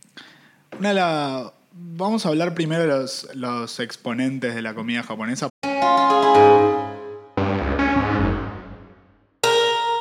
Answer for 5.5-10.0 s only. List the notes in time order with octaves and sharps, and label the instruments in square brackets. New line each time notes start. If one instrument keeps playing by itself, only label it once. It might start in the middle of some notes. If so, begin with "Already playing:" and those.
[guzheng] C#4
F4
F4
G#4
E4
G#2
[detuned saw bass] G2
C#2
C#4
G#2
F#1
[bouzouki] A#4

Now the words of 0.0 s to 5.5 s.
Una de, la- Vamos a hablar primero de los, los exponentes de la comida japonesa,